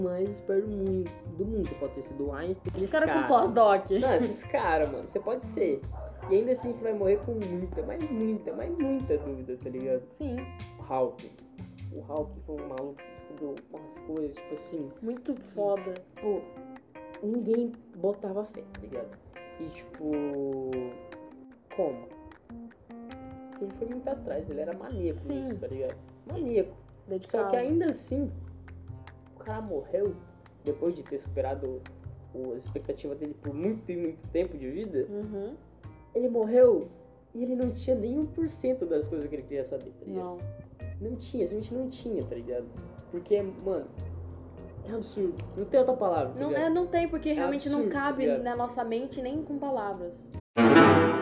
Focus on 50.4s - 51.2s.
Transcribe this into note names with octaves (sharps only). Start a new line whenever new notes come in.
A#2
A2
C#3
E3
G2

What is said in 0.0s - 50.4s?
mais esperto do mundo. Do mundo. Você pode ter sido o Einstein. Esse aqueles cara com caras. pós-doc. Não, esses caras, mano, você pode ser. E ainda assim você vai morrer com muita, mas muita, mas muita dúvida, tá ligado? Sim, Hawking. O Hawking foi um maluco que descobriu umas coisas, tipo assim, muito foda. pô, ninguém botava fé, tá ligado? E tipo. Como? Ele foi muito atrás, ele era maníaco Sim. nisso, tá ligado? Maníaco. Só Dedicado. que ainda assim, o cara morreu depois de ter superado o- as expectativas dele por muito e muito tempo de vida. Uhum. Ele morreu e ele não tinha nem 1% das coisas que ele queria saber, tá ligado? Não. Não tinha, simplesmente não tinha, tá ligado? Porque, mano, é absurdo. Não tem outra palavra, tá Não, é, não tem, porque realmente não absurdo, cabe tá na nossa mente nem com palavras.